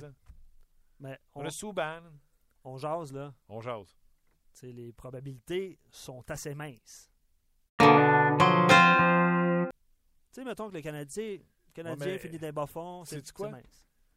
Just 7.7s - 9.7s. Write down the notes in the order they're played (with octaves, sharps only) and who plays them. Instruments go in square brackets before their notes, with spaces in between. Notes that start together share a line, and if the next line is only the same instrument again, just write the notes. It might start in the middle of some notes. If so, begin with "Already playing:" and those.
[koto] B2 D3 [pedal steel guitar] A#3
[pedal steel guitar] D4
[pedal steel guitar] F3 C6 [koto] F#3
[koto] C4 F4 C5
[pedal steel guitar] F3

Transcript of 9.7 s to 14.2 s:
Tu sais, mettons que le Canadien, le Canadien Ouais, finit d'un bas fond, c'est mince.